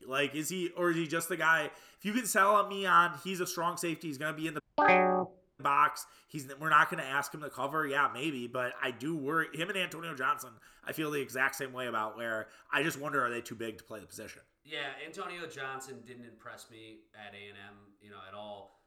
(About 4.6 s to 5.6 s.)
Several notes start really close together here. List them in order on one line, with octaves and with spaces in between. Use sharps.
D4 G4 G#4 F#3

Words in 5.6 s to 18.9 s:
box. He's we're not gonna ask him to cover. Yeah, maybe, but I do worry him and Antonio Johnson. I feel the exact same way about where I just wonder are they too big to play the position? Yeah, Antonio Johnson didn't impress me at A and M, you know, at all.